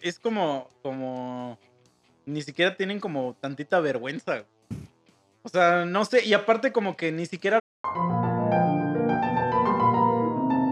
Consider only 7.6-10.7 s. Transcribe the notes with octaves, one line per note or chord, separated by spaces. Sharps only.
C6
F3 B5
A#2
A#2 A5
G#3
F3 G5
D3
D3
A#3
F#3 G5
B2 A5
B2 A5
A#3 B5
G3 C6
A#2 B5
A#2 A#5
A#3
D#3
C3
C3 A5